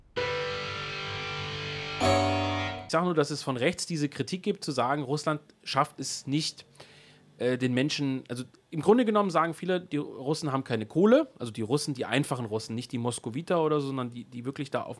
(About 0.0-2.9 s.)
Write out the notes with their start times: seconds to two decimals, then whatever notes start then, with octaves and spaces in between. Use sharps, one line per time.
0.17 D3 G3 B4
2.01 G2 B3 E4 A#4 C#5 D#5